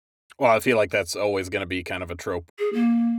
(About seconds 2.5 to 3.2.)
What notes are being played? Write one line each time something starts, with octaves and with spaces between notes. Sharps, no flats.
G#4
A#3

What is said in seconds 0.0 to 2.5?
Well, I feel like that's always going to be kind of a trope